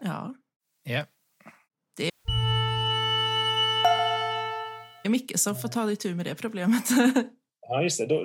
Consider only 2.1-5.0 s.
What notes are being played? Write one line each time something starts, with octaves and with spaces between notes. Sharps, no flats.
A#2 A4 F#7
F5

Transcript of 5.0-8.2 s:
är Micke som får ta itu med det problemet. Ja, just det. Då,